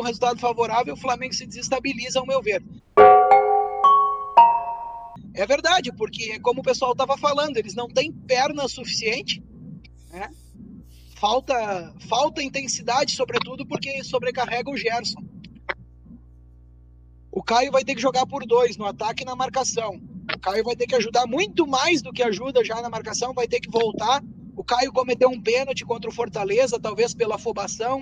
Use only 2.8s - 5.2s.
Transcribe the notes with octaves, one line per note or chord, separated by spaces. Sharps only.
G#4 B4 C5 F#5
G5
C#6
F5 A#5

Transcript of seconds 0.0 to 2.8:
resultado favorável, o Flamengo se desestabiliza, ao meu ver.